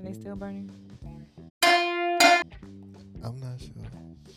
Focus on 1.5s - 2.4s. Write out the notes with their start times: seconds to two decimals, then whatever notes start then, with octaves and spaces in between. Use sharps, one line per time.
1.63 F4
2.20 F4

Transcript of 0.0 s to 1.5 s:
Are they still burning?